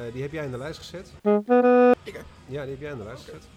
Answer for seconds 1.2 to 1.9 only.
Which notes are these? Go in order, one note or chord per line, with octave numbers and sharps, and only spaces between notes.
G#3
B3
B3